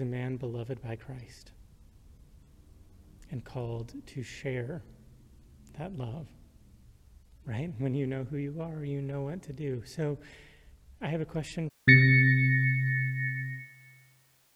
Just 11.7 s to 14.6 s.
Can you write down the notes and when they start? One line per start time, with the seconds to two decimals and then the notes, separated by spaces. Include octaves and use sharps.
11.87 C3 A6 A#6 C#7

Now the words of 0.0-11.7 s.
a man beloved by Christ and called to share that love, right? When you know who you are, you know what to do. So I have a question